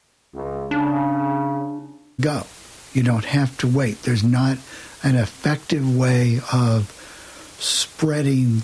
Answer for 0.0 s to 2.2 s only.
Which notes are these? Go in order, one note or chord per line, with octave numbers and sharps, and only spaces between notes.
C#2
C#3 D4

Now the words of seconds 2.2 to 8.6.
go. You don't have to wait. There's not an effective way of spreading